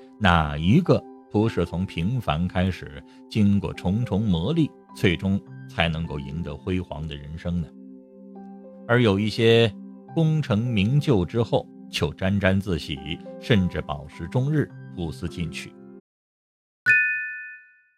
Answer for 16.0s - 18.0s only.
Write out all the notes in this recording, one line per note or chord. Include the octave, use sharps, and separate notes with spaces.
F#6 A6 D#7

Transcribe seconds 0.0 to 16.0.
哪一个不是从平凡开始，经过重重磨砺，最终才能够赢得辉煌的人生呢？而有一些功成名就之后，就沾沾自喜，甚至饱食终日，不思进取；